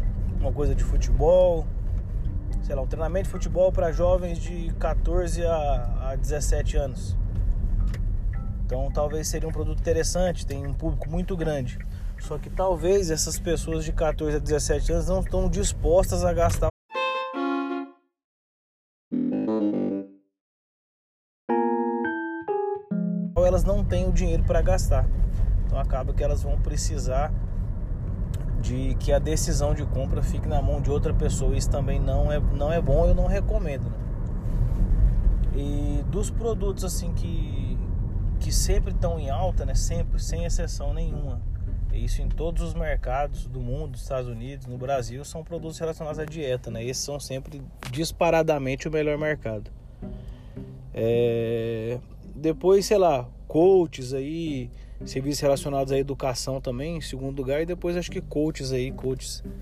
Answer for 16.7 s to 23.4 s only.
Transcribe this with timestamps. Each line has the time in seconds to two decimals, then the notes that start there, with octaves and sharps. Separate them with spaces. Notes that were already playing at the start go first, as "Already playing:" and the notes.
16.91 C5 A5
17.33 C#4 F4
19.12 E1
19.31 G#1
19.47 A2
19.60 G#2
19.72 G1
19.90 G2
21.49 A#3 B3 F4 A#4 G#5 A#5
22.05 E4 A5 G6
22.48 G4 G#4 G#5
22.91 F3 G#3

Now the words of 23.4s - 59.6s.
ou elas não têm o dinheiro para gastar. Então acaba que elas vão precisar de que a decisão de compra fique na mão de outra pessoa. Isso também não é, não é bom, eu não recomendo. Né? E dos produtos assim que, que sempre estão em alta, né? Sempre, sem exceção nenhuma. Isso em todos os mercados do mundo, dos Estados Unidos, no Brasil, são produtos relacionados à dieta, né? Esses são sempre disparadamente o melhor mercado. É... Depois, sei lá, coaches aí, serviços relacionados à educação também, em segundo lugar, e depois acho que coaches aí, coaches,